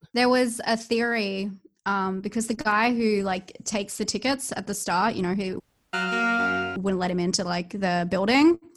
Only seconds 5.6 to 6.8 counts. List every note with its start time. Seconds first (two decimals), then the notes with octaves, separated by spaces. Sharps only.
5.93 F#3 F5
6.12 A#3
6.38 F#2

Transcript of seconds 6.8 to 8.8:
wouldn't let him into like the building.